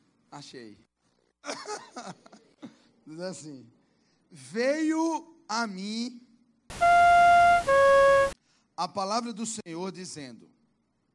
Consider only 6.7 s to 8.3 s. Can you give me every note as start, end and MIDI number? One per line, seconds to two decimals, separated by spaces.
6.83 7.58 77
7.68 8.25 73